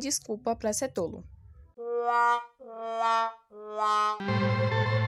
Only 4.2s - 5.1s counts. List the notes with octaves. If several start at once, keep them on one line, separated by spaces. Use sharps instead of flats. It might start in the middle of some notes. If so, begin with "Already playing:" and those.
Already playing: G3
A2 C5
A2
C5
A2
A2 A4
A2 C5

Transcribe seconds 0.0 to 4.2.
desculpa para ser tolo.